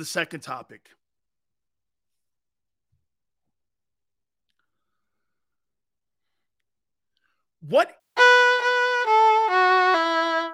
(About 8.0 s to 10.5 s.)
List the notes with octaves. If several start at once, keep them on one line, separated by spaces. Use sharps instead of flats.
B4
B4
A4
F#4
E4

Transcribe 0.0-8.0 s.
second topic. What